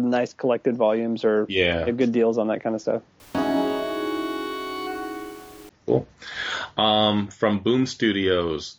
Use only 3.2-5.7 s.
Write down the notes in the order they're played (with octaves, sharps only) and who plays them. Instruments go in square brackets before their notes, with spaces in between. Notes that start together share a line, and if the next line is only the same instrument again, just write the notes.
[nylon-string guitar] C#4 [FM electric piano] D#4 E4 G#4 [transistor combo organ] F#4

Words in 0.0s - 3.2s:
nice collected volumes or Yeah. good deals on that kind of stuff.